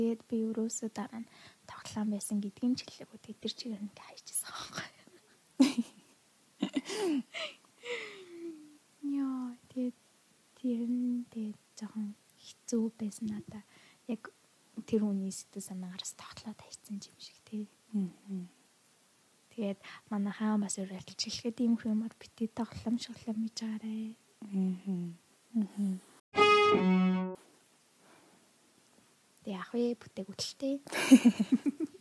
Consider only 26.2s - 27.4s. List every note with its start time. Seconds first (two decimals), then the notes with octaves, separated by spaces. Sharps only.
26.36 G#4
26.75 F#3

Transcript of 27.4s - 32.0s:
Тэг яах вэ бүтээг үтэлтэй.